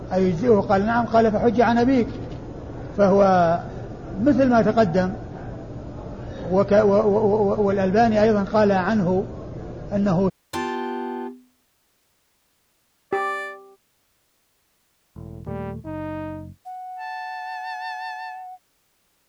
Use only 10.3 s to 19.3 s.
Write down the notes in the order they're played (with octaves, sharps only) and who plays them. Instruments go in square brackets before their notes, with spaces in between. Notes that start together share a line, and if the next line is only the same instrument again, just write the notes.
[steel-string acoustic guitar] B3 F4 G4 A5
[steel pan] G4 [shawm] D5
[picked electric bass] E1 [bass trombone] A2
[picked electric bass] D#2 A#2 A3 [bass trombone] G3
[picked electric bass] F#1 [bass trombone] D#4
[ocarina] F#5
[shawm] A5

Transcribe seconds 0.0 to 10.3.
أيجزئه؟ قال نعم. قال فحج عن أبيك. فهو مثل ما تقدم وك والألباني أيضا قال عنه أنه